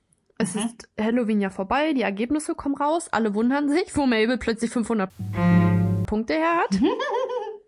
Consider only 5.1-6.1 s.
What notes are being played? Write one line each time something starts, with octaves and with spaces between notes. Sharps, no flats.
G#2 F#3
G#1 F3
G#2 F#3
G#1
F#3